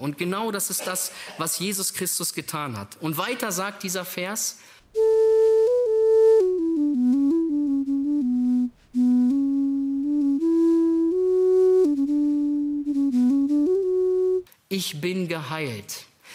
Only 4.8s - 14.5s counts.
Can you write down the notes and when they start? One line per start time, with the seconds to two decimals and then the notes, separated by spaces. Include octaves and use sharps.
4.95 A4
5.67 B4
5.86 A4
6.40 F#4
6.59 E4
6.77 D4
6.95 B3
7.13 C#4
7.31 E4
7.49 D4
7.67 C#4
7.86 C#4
8.04 D4
8.22 B3
8.94 B3
9.31 C#4
10.03 D4
10.22 C#4
10.40 E4
11.12 F#4
11.85 D4
11.96 C#4
12.07 D4
12.85 D4
12.94 C#4
13.12 B3
13.30 C#4
13.48 D4
13.66 F#4
13.75 G4
13.83 F#4